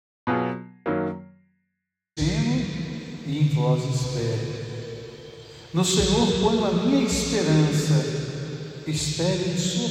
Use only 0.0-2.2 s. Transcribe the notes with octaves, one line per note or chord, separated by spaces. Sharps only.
B2 F#3 B3 F4 G#4
F#2 D#3 F#3 A#3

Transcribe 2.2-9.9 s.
temo e em vós espero. No Senhor ponho a minha esperança espere em Sua